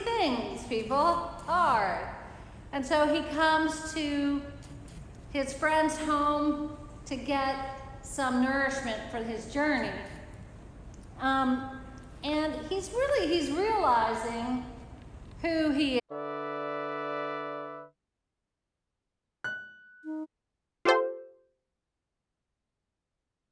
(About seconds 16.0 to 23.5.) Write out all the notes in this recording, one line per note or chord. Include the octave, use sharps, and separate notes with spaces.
D3 B4 D5 E5
F#6
D#4
F4 G4 A4 C5